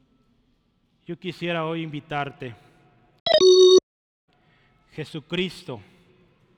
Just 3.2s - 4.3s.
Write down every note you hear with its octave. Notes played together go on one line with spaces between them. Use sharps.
E5
D#5
F#4